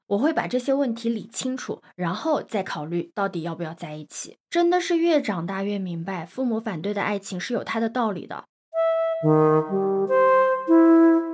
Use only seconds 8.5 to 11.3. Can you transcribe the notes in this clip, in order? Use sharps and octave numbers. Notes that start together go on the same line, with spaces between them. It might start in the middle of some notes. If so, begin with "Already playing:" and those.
E5
D#3
G3
C5
E4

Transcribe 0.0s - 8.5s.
我会把这些问题理清楚，然后再考虑到底要不要在一起。真的是越长大越明白，父母反对的爱情是有它的道理的。